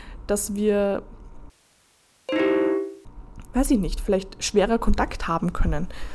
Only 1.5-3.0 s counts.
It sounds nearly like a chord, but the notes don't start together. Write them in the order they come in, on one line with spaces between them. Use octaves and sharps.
C5 D#4 E4 G4